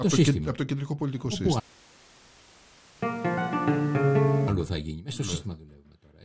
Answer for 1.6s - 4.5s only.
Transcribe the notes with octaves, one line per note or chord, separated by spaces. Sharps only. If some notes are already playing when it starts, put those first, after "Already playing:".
A#3
F3
F#5
D4
D3
C#3
A3